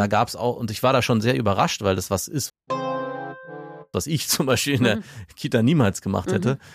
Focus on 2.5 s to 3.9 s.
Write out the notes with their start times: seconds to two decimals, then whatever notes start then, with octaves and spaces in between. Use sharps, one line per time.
2.70 C#3 E3 C4 C5
3.46 D3 E3